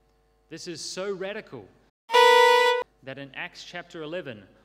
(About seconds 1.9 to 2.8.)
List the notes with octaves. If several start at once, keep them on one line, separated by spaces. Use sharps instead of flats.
A#4 B4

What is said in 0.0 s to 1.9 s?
This is so radical